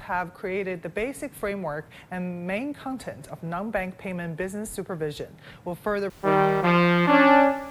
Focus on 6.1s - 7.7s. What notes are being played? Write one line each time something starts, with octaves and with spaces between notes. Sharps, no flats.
D#3 G3
F3
C#4 D4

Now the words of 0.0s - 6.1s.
have created the basic framework and main content of non-bank payment business supervision, will further